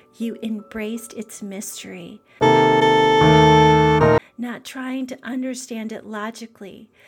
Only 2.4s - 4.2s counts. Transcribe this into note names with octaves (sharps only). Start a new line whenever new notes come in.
C3 D#3 A#3 A4
A4
D#2 D#3 A3
A#2 A3 D#4 A#4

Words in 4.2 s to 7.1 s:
not trying to understand it logically,